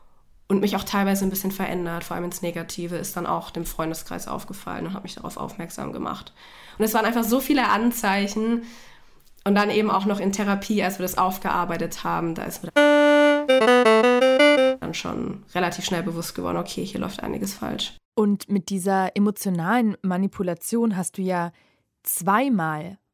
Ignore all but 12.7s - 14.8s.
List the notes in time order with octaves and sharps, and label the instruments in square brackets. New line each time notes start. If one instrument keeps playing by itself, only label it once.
[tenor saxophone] D4
C4
A3
B3
A3
B3
C4
D4
C4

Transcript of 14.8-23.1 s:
dann schon relativ schnell bewusst geworden, okay, hier läuft einiges falsch. Und mit dieser emotionalen Manipulation hast du ja zweimal